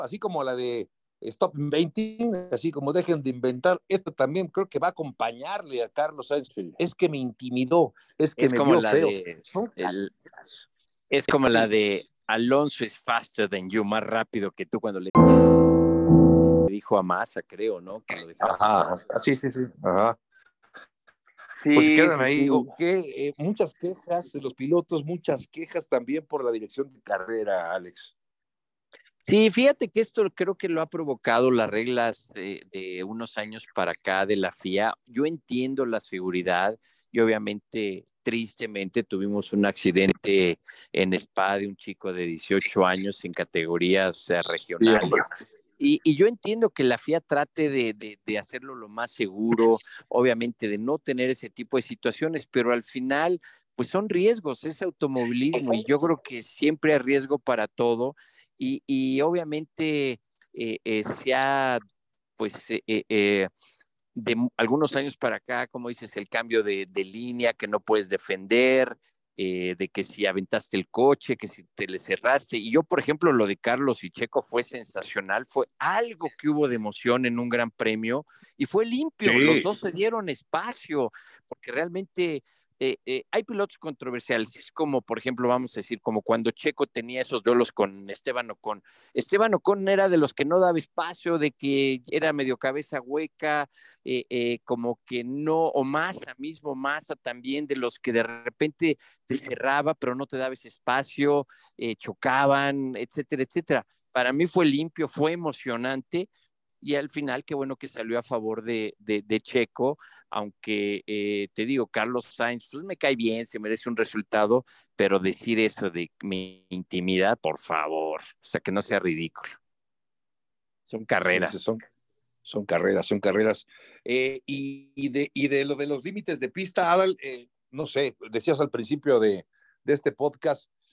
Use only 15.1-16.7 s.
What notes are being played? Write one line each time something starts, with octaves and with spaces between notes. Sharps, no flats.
E2 E3 A3 C4 C6
E2 E3 A3 C4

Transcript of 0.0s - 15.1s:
Así como la de Stop Inventing, así como dejen de inventar. Esto también creo que va a acompañarle a Carlos Sainz. Es que me intimidó, es que me como la feo. De, es como la de Alonso es faster than you, más rápido que tú cuando le